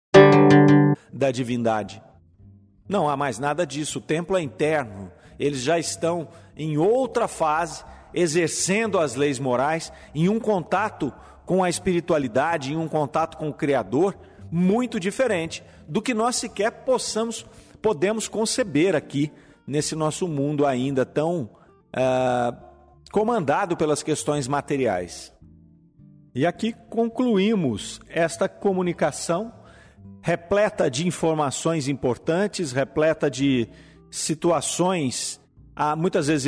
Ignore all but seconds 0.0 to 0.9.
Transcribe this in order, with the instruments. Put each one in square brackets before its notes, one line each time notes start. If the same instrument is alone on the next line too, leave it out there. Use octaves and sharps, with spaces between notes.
[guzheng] D3 [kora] G3
[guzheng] F#3
D3
D3